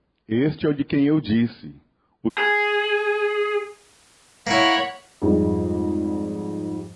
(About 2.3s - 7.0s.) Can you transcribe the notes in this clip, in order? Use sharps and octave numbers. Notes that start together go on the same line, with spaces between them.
G#4
A#3 E4 C#5 F#5 B5
F2 G#2 G3 G#3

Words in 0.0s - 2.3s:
Este é o de quem eu disse: O